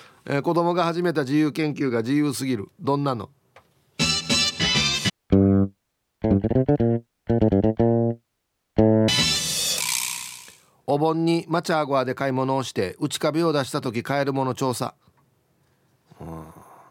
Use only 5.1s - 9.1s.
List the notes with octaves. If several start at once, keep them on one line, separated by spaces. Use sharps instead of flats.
G2
A2
G2
A2
A#2
C3
D3
A#2
A#2
A2
G2
A2
A#2
A2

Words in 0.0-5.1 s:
えー、子供が始めた自由研究が自由すぎる。どんなの？